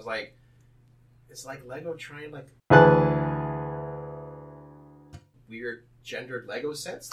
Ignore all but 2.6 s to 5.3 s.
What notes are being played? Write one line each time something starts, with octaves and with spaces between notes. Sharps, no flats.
D2 E3 G#4 B4 A5 F#6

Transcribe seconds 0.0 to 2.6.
like, "It's like Lego trying like